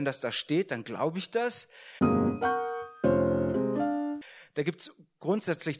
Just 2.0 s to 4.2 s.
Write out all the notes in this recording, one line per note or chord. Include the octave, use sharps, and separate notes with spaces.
G1 F2 B2 G#3 A#3 D#6
A#4 F#5 C#6 G6
F1 C#4 F4 C5 C#5
C3 G#3 C4
D4 F5